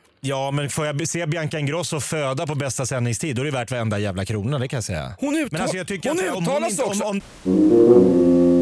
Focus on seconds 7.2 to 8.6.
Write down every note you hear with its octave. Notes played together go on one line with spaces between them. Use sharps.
F#2
G#2
A#2
B2
F#2
F2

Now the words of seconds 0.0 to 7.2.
Ja, men får jag se Bianca Ingrosso föda på bästa sändningstid, då är det värt varenda jävla krona. Det kan jag säga. Hon uttal- men alltså jag tycker hon att om, hon inte, sig om, också- om